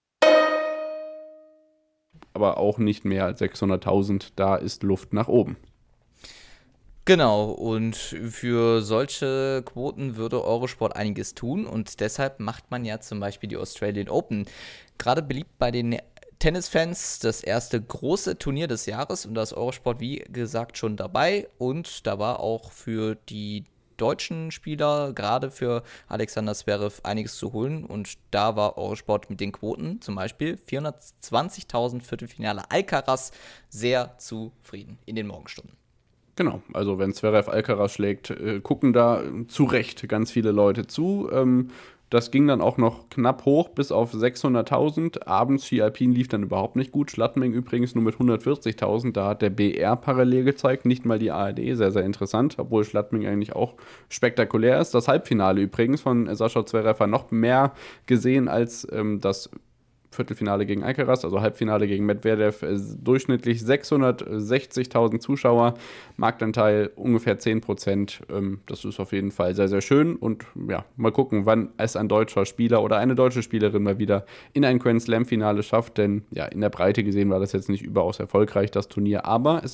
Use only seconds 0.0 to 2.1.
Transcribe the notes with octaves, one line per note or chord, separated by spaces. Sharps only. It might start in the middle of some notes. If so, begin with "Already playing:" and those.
D#4 D#5